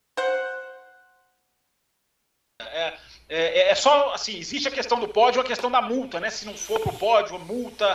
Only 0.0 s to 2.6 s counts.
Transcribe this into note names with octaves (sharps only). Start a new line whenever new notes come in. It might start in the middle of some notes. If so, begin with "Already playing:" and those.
C5 F#5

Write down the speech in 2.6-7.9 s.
É, é, é, só assim: existe a questão do pódio, a questão da multa, né? Se não for pro pódio, a multa.